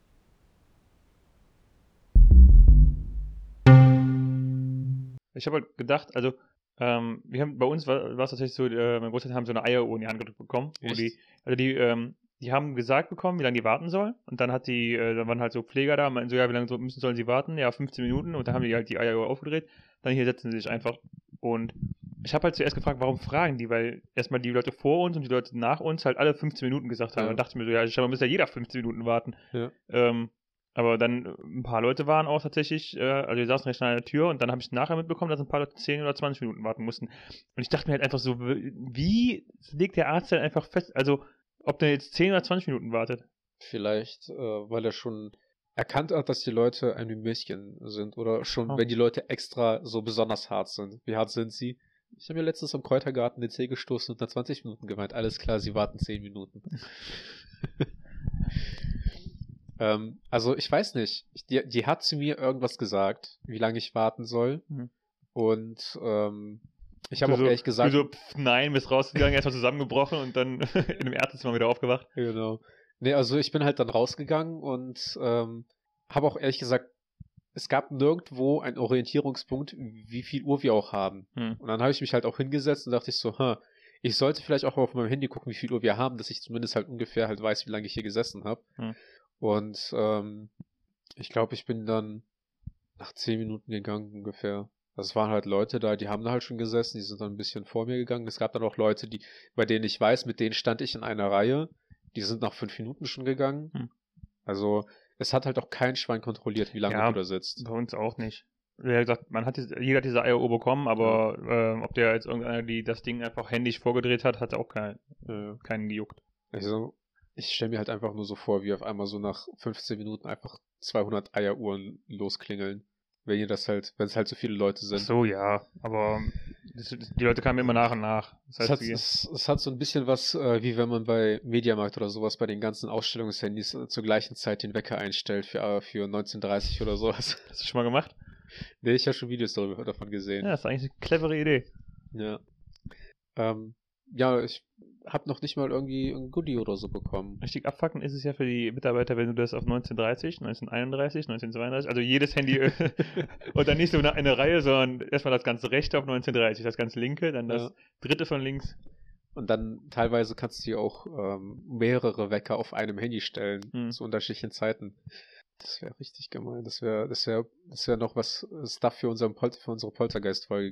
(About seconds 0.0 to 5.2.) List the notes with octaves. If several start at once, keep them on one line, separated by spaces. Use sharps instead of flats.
D#1
B1
E1
G1
C3